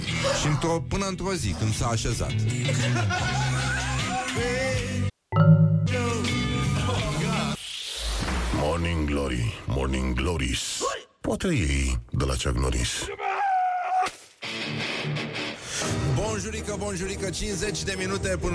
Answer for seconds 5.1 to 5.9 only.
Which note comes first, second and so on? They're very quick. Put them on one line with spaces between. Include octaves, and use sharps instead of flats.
G#2 D#3 E3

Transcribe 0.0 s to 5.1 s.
Și într-o, până într-o zi, când s-a așezat.